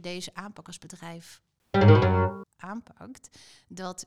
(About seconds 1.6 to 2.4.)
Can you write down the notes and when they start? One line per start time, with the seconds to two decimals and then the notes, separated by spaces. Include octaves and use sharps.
1.74 G3
1.81 G#2
1.88 D#3
1.95 B2
2.02 F#2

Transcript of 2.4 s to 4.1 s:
aanpakt, dat